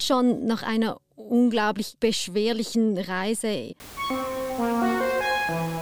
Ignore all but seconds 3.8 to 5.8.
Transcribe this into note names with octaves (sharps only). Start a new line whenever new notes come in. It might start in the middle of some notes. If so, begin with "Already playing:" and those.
C#6
C4
A#3
F#4
C5
G#5
E3